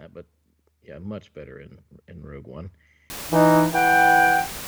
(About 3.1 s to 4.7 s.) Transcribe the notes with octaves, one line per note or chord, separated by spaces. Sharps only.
E3 D#4
E3 F#5 G5